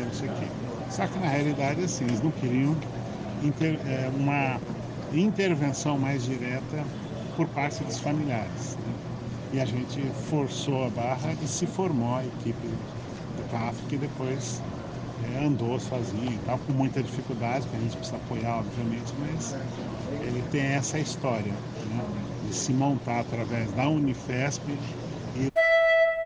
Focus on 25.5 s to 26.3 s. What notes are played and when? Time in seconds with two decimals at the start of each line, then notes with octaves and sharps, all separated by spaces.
25.56 E5